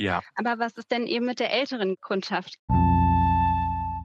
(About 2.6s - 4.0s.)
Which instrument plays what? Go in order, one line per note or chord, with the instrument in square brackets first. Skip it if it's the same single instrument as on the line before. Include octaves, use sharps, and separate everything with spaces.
[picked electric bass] B1 F2 [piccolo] A5